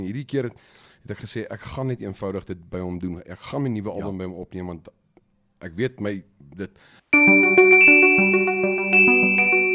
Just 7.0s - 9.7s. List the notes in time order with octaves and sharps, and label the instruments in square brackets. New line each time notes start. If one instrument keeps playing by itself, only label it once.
[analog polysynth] D4 [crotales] D7
[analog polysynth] G3
F#4
[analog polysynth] F#4 [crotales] D7
[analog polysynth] F#4 [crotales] D7
[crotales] E7
[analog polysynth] D4
F#4
G3
F#4
F#4
G3
G3
[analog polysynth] F#4 [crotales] E7
[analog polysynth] B3
G3
[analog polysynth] B3 [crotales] D7
[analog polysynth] F#4